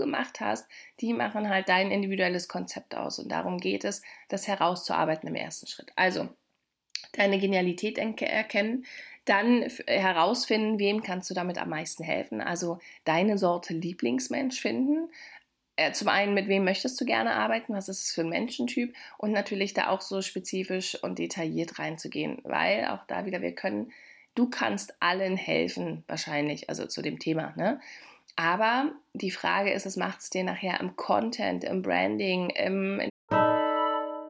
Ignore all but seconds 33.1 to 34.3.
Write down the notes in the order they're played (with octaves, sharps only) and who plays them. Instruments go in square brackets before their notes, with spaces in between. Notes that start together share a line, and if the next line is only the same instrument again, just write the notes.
[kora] D#4 E5 [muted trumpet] A4 [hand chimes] D5 A5 E6 [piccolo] B5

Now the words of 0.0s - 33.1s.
gemacht hast, die machen halt dein individuelles Konzept aus. Und darum geht es, das herauszuarbeiten im ersten Schritt. Also, deine Genialität erkennen, dann herausfinden, wem kannst du damit am meisten helfen. Also deine Sorte Lieblingsmensch finden. Äh, zum einen, mit wem möchtest du gerne arbeiten? Was ist es für ein Menschentyp? Und natürlich da auch so spezifisch und detailliert reinzugehen, weil auch da wieder wir können, du kannst allen helfen, wahrscheinlich, also zu dem Thema, ne? Aber die Frage ist, es macht es dir nachher im Content, im Branding, im, in